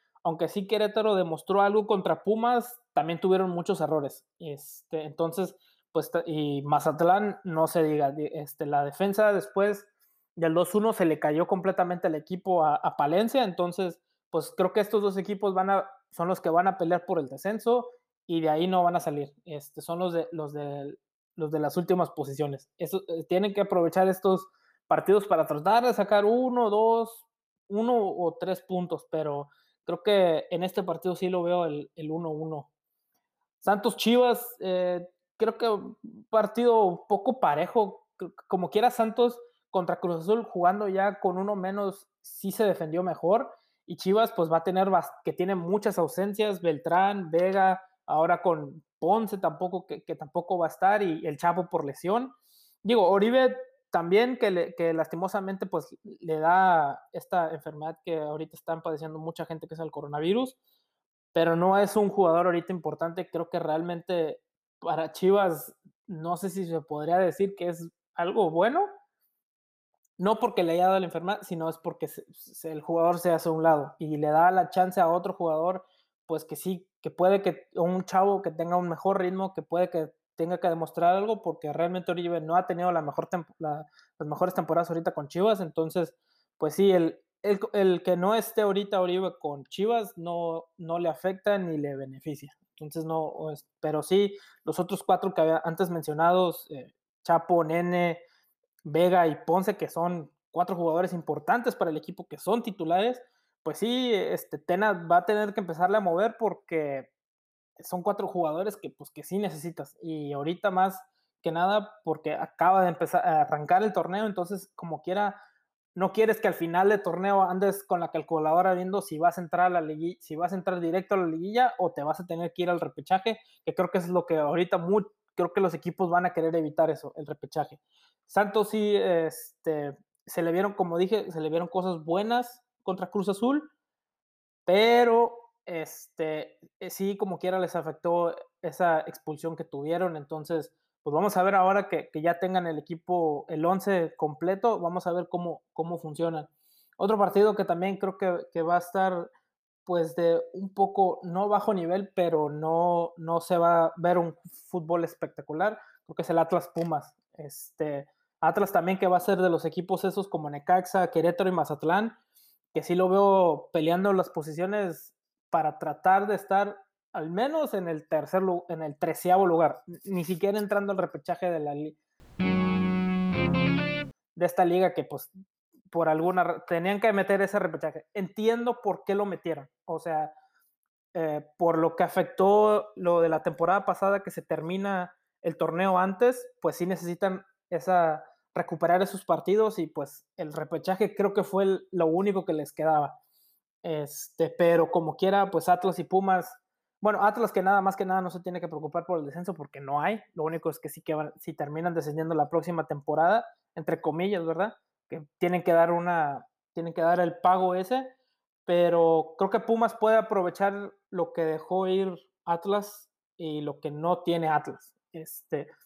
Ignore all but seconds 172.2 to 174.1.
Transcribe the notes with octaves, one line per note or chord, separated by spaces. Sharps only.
F#2 D#3 F#3 G#3 C#4
F2 C#3 F3 G#3 C4
C4
C#4
D4